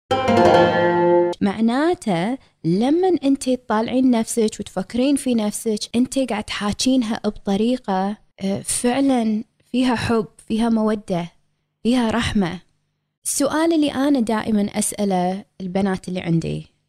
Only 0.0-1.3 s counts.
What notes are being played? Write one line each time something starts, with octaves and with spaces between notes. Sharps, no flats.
C4
A#3
F3
D#3
F3